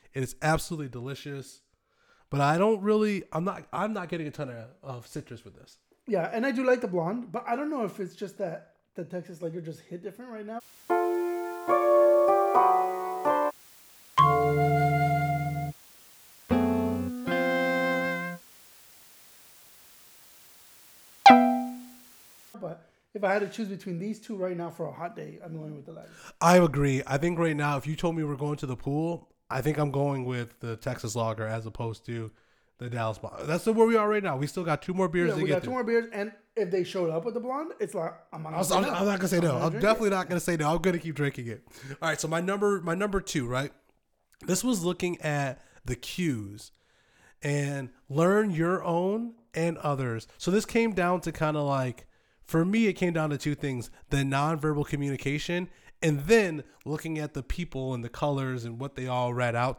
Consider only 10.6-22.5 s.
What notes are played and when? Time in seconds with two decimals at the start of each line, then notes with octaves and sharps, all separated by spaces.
10.90 F4 A4
11.68 F4 C#5 D5
12.28 G4
12.54 F#3 F#4 B4 D#6
13.25 D4 C5 C6
14.18 E2 D3 F5 C6 C#6
16.51 F#2 A3 B3 C4 G#4
17.27 F3 C4 F4 C5
21.26 B3 E5 F5 G5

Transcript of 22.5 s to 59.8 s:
But if I had to choose between these two right now for a hot day, I'm going with the Lager. I agree. I think right now, if you told me we're going to the pool, I think I'm going with the Texas Lager as opposed to the Dallas Blonde. That's where we are right now. We still got two more beers Yeah, we got two through. more beers, and if they showed up with the blonde, it's like I'm not. Was, I'm, I'm not gonna say no. gonna I'm drink it. definitely not gonna say no. I'm gonna keep drinking it. All right. So my number, my number two, right? This was looking at the cues and learn your own and others. So this came down to kind of like, for me, it came down to two things: the nonverbal communication, and then looking at the people and the colors and what they all read out